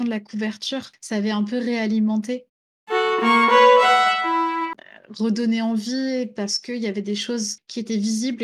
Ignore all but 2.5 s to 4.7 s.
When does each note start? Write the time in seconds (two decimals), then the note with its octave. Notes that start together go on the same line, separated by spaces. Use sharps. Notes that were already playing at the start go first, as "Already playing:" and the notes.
2.88 F#4 A4
3.20 A#3 C#6
3.50 B4 C#5
3.78 E5 F#5
4.23 E4